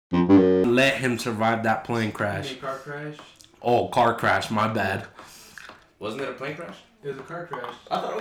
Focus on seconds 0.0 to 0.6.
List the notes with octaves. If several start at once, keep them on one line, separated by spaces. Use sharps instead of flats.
F2
G2
F#2